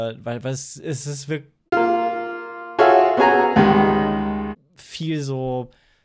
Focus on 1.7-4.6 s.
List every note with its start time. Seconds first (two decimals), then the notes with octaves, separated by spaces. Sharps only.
1.72 A#3 F4
2.79 F4 F#4 G#4 A4 C#5 E5
3.17 B3 C#4 F#4 G#4 G#5 A#5
3.56 C#2 D#3 G3 G#3